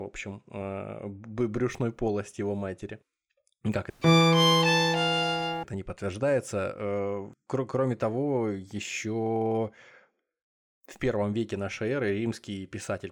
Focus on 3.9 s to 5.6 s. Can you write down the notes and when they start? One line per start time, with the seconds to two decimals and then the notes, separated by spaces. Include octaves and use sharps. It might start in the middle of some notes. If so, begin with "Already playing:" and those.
4.04 E3 D6
4.35 C6
4.65 A5
4.96 F5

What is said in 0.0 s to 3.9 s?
в общем, э, брюшной полости его матери. Как